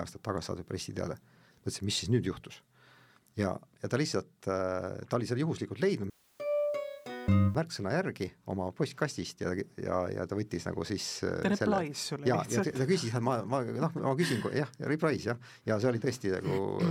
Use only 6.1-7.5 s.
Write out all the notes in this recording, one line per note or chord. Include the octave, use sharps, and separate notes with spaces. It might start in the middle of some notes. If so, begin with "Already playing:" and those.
D5
C#5
B3 F#4
G2 D#4 C5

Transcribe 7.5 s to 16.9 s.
märksõna järgi oma postkastist ja, ja, ja ta võttis nagu siis äh, ta replies sulle ja, lihtsalt. ja ta küsis, ma, ma noh, ma küsin, jah, replies jah, ja see oli tõesti nagu